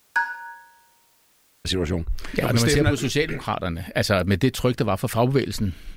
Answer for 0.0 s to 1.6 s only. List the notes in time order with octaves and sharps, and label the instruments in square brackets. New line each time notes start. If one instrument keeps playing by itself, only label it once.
[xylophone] A#5 F#6 G#6